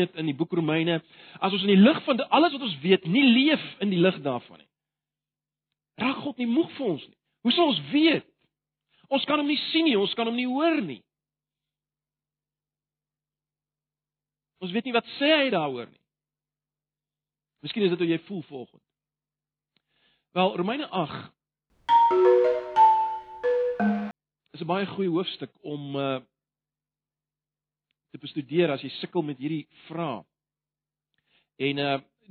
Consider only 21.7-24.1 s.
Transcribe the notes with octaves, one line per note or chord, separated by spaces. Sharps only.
A#5
F#4
B4
D#5
A5
B4
G#3